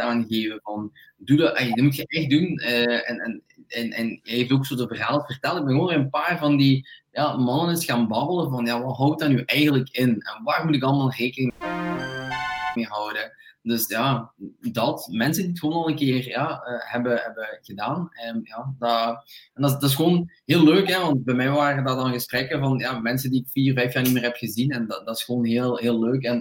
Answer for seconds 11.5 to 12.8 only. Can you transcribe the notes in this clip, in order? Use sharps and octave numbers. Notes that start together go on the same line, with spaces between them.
F3 D#4 F4
C3 G6
F#5 A5 C6